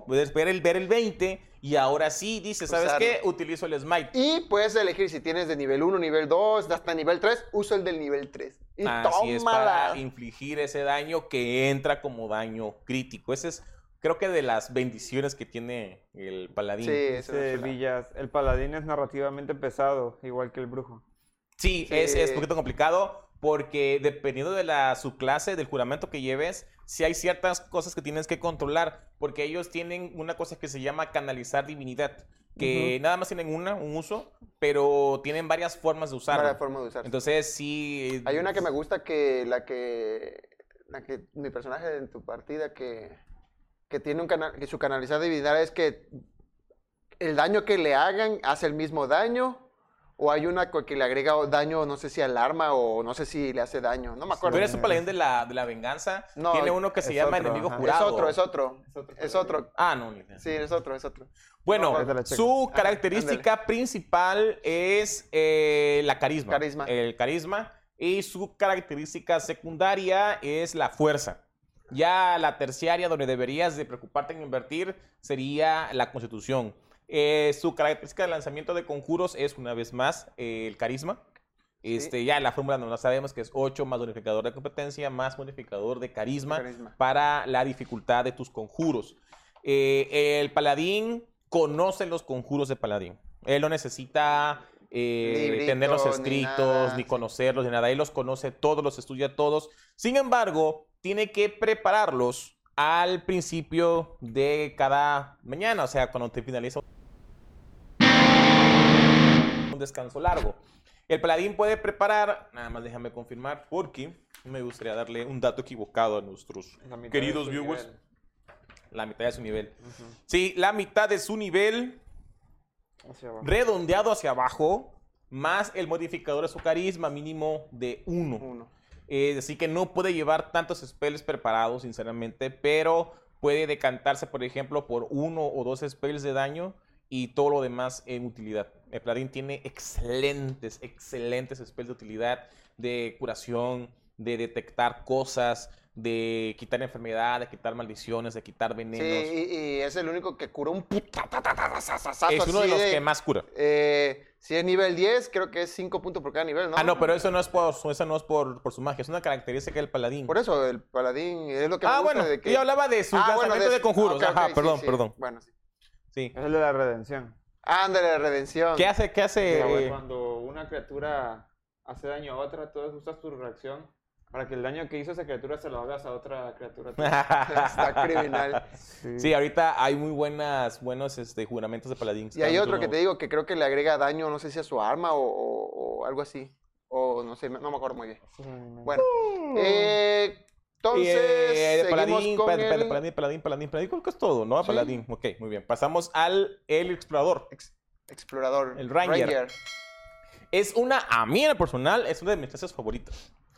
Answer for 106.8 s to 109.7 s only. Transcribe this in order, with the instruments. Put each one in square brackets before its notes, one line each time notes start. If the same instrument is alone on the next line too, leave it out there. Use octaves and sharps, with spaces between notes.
[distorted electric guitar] D#2 C4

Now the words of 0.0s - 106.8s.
puedes ver el, ver el 20 y ahora sí dices, ¿sabes Usarlo. qué? Utilizo el Smite. Y puedes elegir si tienes de nivel 1, nivel 2, hasta nivel 3, usa el del nivel 3. Y Así es tómala. para infligir ese daño que entra como daño crítico. Ese es, creo que de las bendiciones que tiene el paladín. Sí, eso Dice es. Villas, el paladín es narrativamente pesado, igual que el brujo. Sí, Sí. Es, es un poquito complicado porque dependiendo de la subclase, del juramento que lleves, sí hay ciertas cosas que tienes que controlar, porque ellos tienen una cosa que se llama canalizar divinidad, que nada más tienen una, un uso, pero tienen varias formas de usarlo. Varias formas de usarlo. Entonces sí... Hay una que me gusta que la que, la que mi personaje en tu partida que, que tiene un canal, que su canalizar divinidad es que el daño que le hagan hace el mismo daño. O hay una que le agrega daño, no sé si al arma o no sé si le hace daño. No me acuerdo. Tú eres un paladín de la, de la venganza. No, Tiene uno que se es llama otro, enemigo ajá. jurado. Es otro, es otro. Es otro Es otro. Ah, no. Sí, es otro, es otro. Bueno, No, su característica principal es eh, la carisma. Carisma. El carisma. Y su característica secundaria es la fuerza. Ya la terciaria, donde deberías de preocuparte en invertir, sería la constitución. Eh, su característica de lanzamiento de conjuros es, una vez más, eh, el carisma. Este, Ya la fórmula no la sabemos, que es 8 más modificador de competencia más modificador de carisma, Carisma. para la dificultad de tus conjuros. Eh, el paladín conoce los conjuros de paladín. Él no necesita eh, Librito, tenerlos ni escritos, nada, ni sí. conocerlos, ni nada. Él los conoce todos, los estudia todos. Sin embargo, tiene que prepararlos al principio de cada mañana, o sea, cuando te finaliza